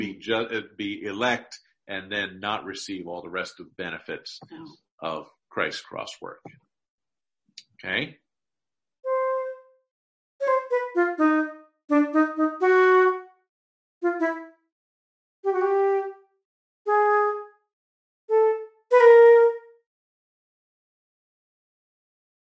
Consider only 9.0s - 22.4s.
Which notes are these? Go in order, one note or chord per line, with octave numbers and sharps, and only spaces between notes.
C5
C#5
C5
B4
F4
D#4
D4
D#4
D#4
F#4
F4
E4
G4
F#4
G4
G#4
A4
B4
A#4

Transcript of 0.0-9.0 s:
be ju- uh, be elect and then not receive all the rest of the benefits of Christ's cross work. Okay.